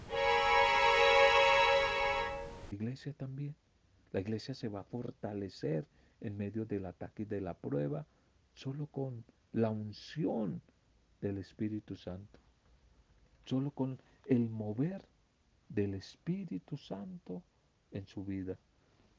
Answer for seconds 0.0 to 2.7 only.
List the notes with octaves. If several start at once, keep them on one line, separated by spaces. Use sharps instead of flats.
G#4 A#4 C#5 B5 C#6 E6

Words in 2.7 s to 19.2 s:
iglesia también. La iglesia se va a fortalecer en medio del ataque y de la prueba solo con la unción del Espíritu Santo. Solo con el mover del Espíritu Santo en su vida.